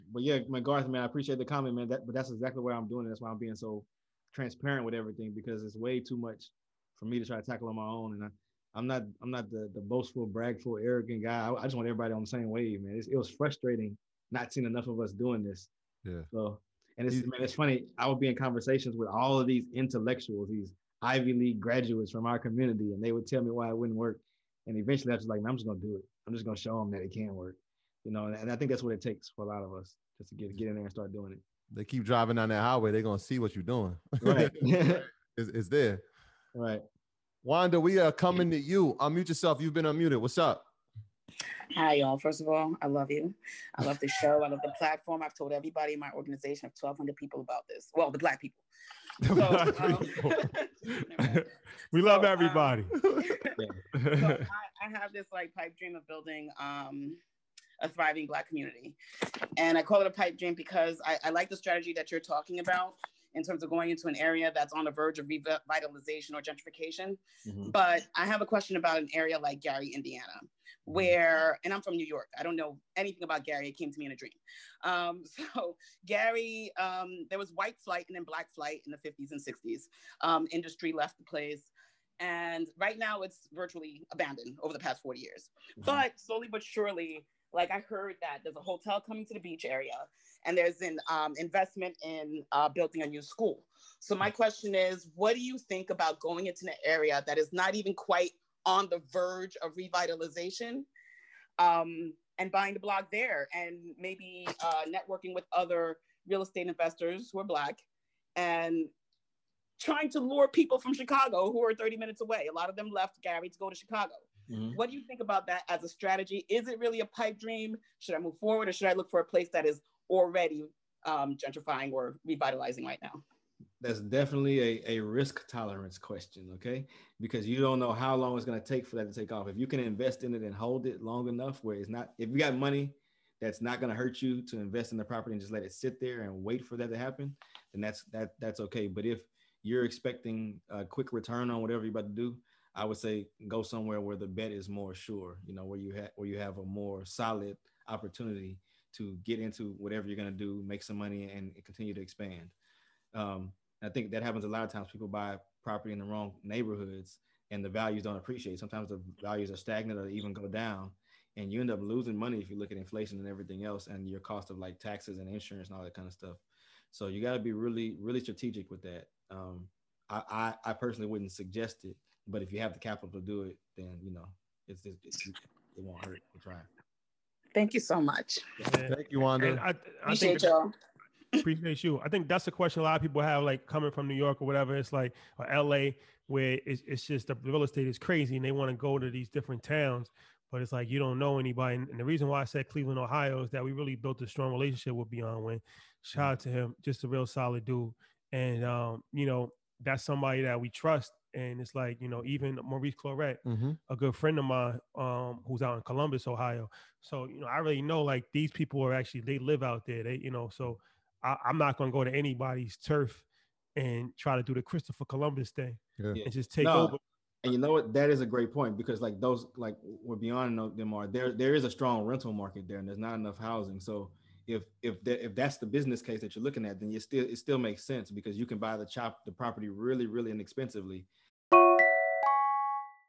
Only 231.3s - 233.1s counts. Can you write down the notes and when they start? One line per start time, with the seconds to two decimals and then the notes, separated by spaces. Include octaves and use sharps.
231.52 F4 C#5 E5 F#5 C#6 D#7
231.79 B6
232.23 G#5 C#6